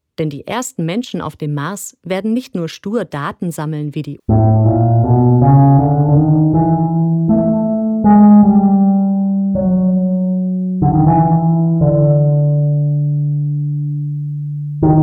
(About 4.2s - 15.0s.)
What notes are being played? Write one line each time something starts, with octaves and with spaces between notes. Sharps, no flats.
A2
A#2
B2
C#3
D3
D3
D#3
E3
A3
G#3
G3
F#3
D3
D#3
E3
D3
D#3